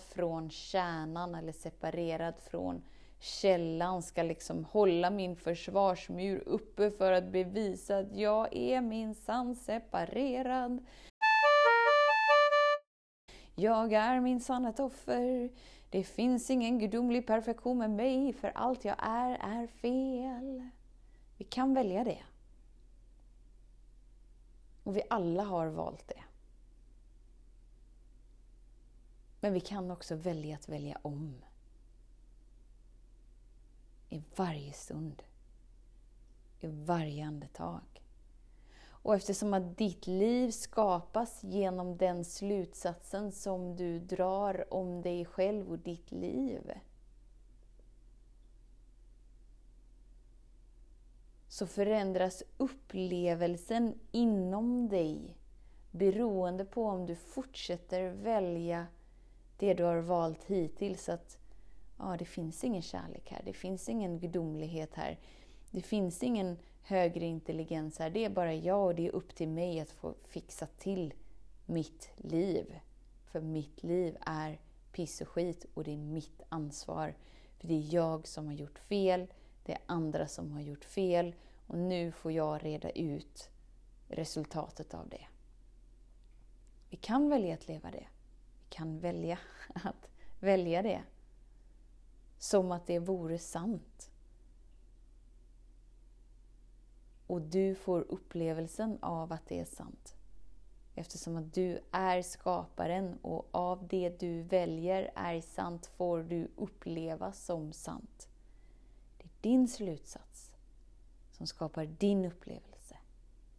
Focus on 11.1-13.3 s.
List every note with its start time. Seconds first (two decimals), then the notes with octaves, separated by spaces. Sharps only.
11.22 A5
11.44 D5
11.65 A#4
11.86 D5
12.08 A5
12.29 D5
12.51 D5